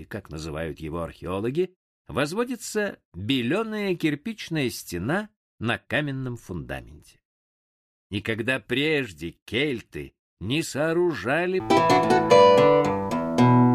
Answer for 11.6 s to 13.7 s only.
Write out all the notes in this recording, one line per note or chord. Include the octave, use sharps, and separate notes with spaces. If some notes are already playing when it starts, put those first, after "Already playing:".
Already playing: A2
E4 G4
E3
D4 F#4
A2
F#4 A4
G2 B4 D5
D3
G2
E2
B2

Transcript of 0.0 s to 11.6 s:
как называют его археологи, возводится беленая кирпичная стена на каменном фундаменте. Никогда прежде кельты не сооружали